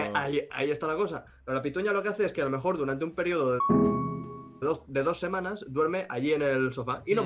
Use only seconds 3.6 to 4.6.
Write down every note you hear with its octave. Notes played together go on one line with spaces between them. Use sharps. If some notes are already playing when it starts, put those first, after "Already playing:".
Already playing: C#6
E2 C3 E3 G#3